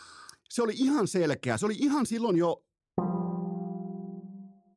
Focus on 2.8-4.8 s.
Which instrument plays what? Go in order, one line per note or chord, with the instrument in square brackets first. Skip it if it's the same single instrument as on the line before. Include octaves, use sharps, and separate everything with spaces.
[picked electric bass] F3 G3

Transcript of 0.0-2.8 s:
se oli ihan selkeä. Se oli ihan silloin jo,